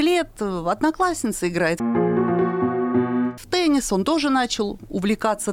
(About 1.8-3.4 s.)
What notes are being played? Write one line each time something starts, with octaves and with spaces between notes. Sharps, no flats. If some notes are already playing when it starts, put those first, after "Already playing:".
Already playing: A#2
F3 G#4
F#4
F3
F#4
B2
B2